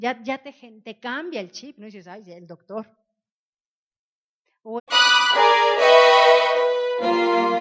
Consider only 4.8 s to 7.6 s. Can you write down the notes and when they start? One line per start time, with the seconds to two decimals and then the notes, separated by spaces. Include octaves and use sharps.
4.92 B5 D6 D#6 F#6
5.34 G#4 A#4 D5 A#5
5.78 B4 D#5 E5 G5 B5 C#6
6.56 B4
7.01 G3 A#3 F4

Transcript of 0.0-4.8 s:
ya, ya te, cambia el chip, no dices, ay, el doctor. O